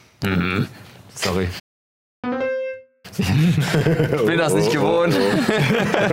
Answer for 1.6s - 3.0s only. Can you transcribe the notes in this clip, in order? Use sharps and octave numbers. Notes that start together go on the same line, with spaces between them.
B3
C4
C5